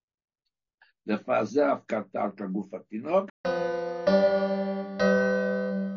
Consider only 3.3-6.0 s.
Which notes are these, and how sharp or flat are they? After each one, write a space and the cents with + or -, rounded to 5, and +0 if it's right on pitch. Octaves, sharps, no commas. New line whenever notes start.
F3 +0 B3 +20
G3 +0 D4 -30 D5 +0
G3 -10 B4 +45 D#5 +30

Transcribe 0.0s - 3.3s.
לפזר הפקדת הגוף התינוק,